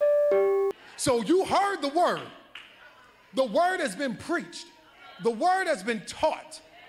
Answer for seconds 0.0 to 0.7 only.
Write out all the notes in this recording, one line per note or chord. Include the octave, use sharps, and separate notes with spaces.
D5
G4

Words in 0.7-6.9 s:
So you heard the word. The word has been preached. The word has been taught.